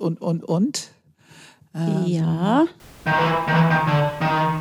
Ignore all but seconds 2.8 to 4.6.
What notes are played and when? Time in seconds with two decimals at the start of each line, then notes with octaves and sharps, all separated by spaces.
3.07 D#3
3.18 E3
3.48 D#3
3.53 E3
3.70 D#3
3.87 D3
4.21 D#3